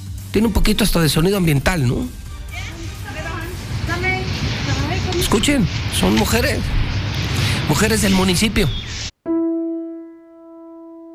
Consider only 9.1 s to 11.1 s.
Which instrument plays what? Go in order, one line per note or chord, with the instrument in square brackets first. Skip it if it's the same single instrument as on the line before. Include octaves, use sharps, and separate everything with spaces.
[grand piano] E4